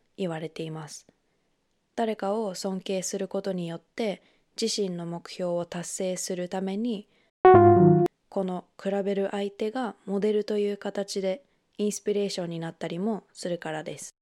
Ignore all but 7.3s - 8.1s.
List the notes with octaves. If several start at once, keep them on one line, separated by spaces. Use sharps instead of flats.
F#4
G#2 F4
D#3 F#3